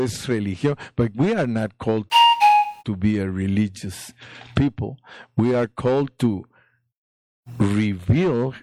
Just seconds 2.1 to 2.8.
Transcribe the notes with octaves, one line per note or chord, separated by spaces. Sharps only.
A#5
G#5